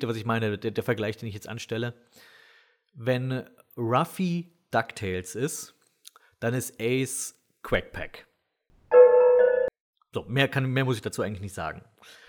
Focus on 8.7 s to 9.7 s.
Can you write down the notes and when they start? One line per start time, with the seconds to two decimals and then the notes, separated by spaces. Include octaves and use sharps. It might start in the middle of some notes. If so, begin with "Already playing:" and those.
8.91 G4 A#4 B4 D5 D#5 A5
9.20 A#5
9.39 C5 D#5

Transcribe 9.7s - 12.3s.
So, mehr, kann, mehr muss ich dazu eigentlich nicht sagen.